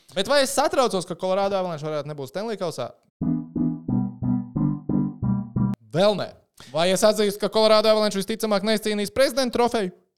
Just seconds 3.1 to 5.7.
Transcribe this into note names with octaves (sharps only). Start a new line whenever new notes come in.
E3 B3 D4
E3 B3 D4
B2 G3 B3
B2 G3 B3
D3 G3 B3 D4
D3 G3 B3 D4
B2 G3 A#3
B2 G3 A#3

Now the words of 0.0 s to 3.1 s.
Bet vai es satraucos, ka Kolorādo avalanche varētu nebūt Stanley kausā?